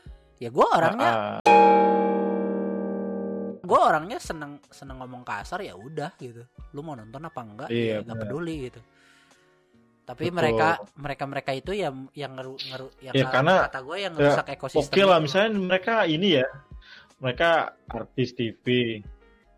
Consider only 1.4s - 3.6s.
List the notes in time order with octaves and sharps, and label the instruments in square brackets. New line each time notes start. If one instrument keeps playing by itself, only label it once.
[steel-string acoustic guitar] D#2 G#2 G3 E4 A#4 G#5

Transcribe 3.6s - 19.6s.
gue orangnya seneng seneng ngomong kasar ya udah gitu lu mau nonton apa enggak Iya, ya benar. peduli gitu tapi Betul. mereka mereka mereka itu yang yang ngeru, ngeru yang Ya, karena, kata gue yang Ya, ngerusak ekosistem Oke lah, gitu. misalnya mereka ini ya, mereka artis TV.